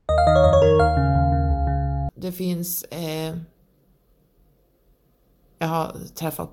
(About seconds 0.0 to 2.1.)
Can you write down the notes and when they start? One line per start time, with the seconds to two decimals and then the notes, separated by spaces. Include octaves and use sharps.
0.09 D#2 D#5
0.18 F5
0.27 D#3 D#5
0.36 C#5
0.44 F2 D#5
0.53 C#5
0.62 D#3 A#4
0.79 D#2 F5
0.97 C#3
1.15 D#2
1.32 C#3
1.50 C#2
1.67 C#3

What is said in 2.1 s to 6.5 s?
Det finns eh, jag har träffat